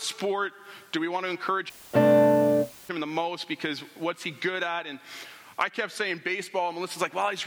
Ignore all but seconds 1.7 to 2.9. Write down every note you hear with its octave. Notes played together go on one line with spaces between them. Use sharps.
G2 C3 A3 D4